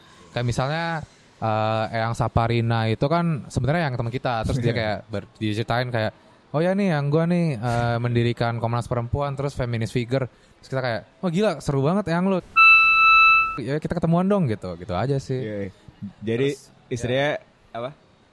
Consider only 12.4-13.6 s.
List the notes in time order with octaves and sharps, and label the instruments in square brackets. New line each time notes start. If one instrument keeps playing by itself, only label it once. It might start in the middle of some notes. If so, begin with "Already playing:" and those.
[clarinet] E6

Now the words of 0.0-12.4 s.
Kayak misalnya eh yang Saparina itu kan sebenarnya yang teman kita. Terus dia kayak ber, diceritain kayak oh ya nih yang gua nih eh, mendirikan Komnas Perempuan terus feminist figure. Terus kita kayak oh gila seru banget yang lu.